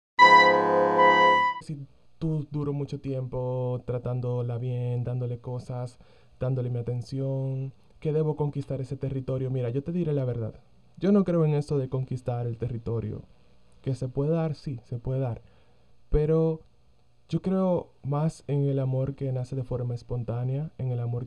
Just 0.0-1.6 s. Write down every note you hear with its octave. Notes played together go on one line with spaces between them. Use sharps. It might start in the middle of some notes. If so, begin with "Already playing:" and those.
G#2 F3 B3 B5
B5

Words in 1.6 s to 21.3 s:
si tú duro mucho tiempo tratándola bien, dándole cosas, dándole mi atención, que debo conquistar ese territorio. Mira, yo te diré la verdad. Yo no creo en esto de conquistar el territorio. Que se puede dar, sí, se puede dar. Pero yo creo más en el amor que nace de forma espontánea, en el amor